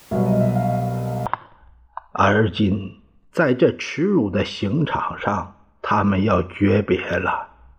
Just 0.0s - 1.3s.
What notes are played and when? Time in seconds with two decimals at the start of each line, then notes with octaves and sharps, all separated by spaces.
0.11 C2 B2 F#3 E5
0.26 D#5
0.41 E5
0.55 F5